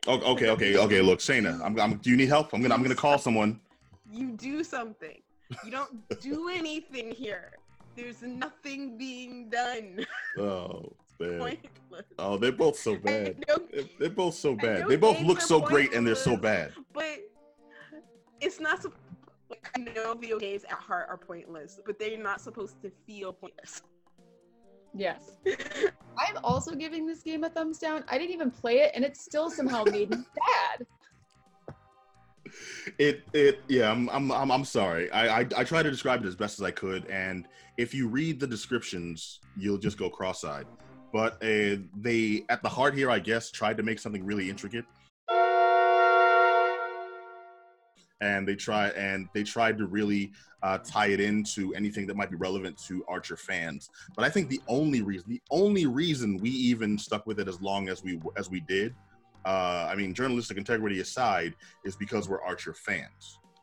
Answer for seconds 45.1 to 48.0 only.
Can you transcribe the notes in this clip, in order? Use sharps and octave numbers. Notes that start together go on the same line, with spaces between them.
F#4 A#4 B4 F5